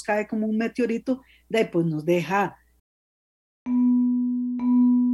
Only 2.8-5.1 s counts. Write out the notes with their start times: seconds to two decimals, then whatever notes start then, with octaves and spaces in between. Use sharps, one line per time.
3.66 B3
4.59 B3